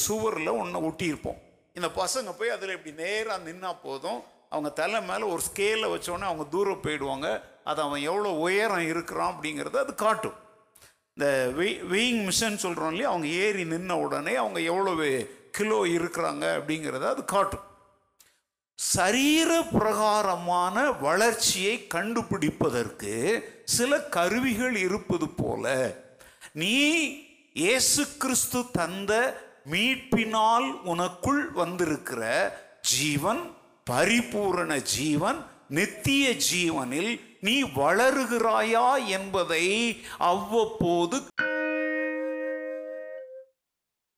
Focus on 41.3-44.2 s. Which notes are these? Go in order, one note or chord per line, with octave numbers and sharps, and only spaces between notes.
D#4 C5 F#6